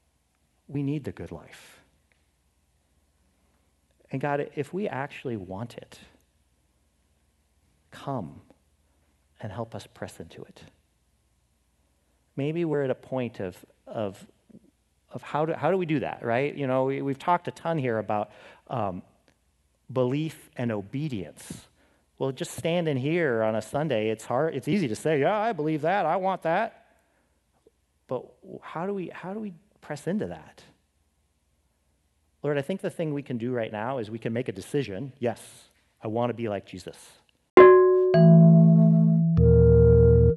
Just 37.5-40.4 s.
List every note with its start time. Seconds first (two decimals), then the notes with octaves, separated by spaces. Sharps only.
37.57 F#4 D5
38.14 E3 A3
39.37 D#2 A#2 A#4